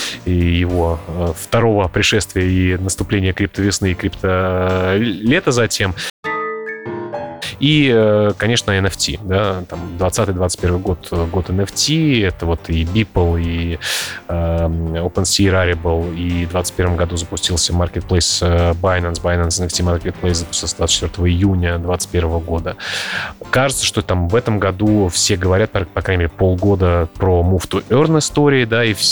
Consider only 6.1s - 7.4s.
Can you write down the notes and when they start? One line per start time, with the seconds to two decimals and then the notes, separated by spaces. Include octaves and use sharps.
6.24 A3 D#4 D#6 A6 B6
6.66 G#6 A6 C#7
6.86 A#2 D#3 G#3 F4
7.13 F#1 E2 D5 G#5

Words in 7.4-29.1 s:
И, конечно, NFT, да, там 20-21 год, год NFT, это вот и Beeple, и э, OpenSea Rarible, и в 2021 году запустился marketplace Binance, Binance NFT Marketplace запустился 24 июня 2021 года. Кажется, что там в этом году все говорят, по крайней мере, полгода про Move to Earn истории, да, и